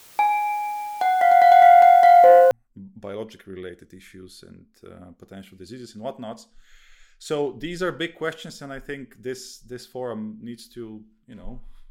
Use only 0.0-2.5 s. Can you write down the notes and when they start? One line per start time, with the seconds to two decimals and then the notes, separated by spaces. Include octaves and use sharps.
0.19 G#5
1.01 F#5
1.21 F5
1.32 F#5
1.42 F5
1.52 F#5
1.62 F5
1.82 F#5
2.03 F5
2.24 C5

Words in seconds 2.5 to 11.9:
biologic related issues and uh, potential diseases and whatnots. So these are big questions, and I think this this forum needs to you know